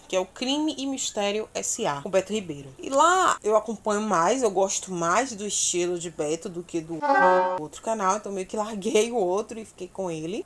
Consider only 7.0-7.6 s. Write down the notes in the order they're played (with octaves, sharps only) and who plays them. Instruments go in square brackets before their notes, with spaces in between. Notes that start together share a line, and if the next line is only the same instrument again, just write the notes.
[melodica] D4
C#4
G4
F#3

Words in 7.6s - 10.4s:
outro canal, então meio que larguei o outro e fiquei com ele.